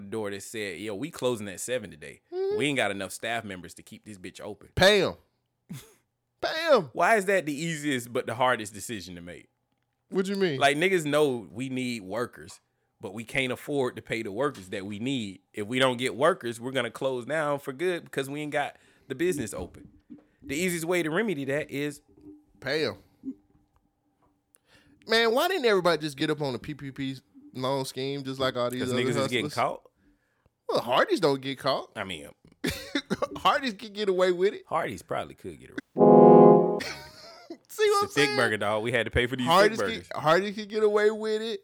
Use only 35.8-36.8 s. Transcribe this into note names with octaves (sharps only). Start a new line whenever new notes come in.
D#3 F3 G#3 B3 F#4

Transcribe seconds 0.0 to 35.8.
the door that said, "Yo, we closing at seven today. Mm-hmm. We ain't got enough staff members to keep this bitch open." Pay him. Pay him. Why is that the easiest but the hardest decision to make? What you mean? Like niggas know we need workers, but we can't afford to pay the workers that we need. If we don't get workers, we're gonna close down for good because we ain't got the business open. The easiest way to remedy that is pay him. Man, why didn't everybody just get up on the PPP loan scheme just like all these because other niggas is getting caught. Well, Hardee's don't get caught. I mean, Hardee's can get away with it. Hardee's probably could get around.